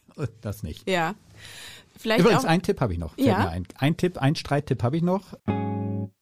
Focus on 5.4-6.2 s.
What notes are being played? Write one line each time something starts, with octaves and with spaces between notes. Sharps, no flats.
G#2 F#3 C#4 G#4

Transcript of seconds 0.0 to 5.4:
Das nicht. Ja. Vielleicht Übrigens, auch. einen Tipp habe ich noch. Ja. Ein, ein Tipp, ein Streittipp habe ich noch.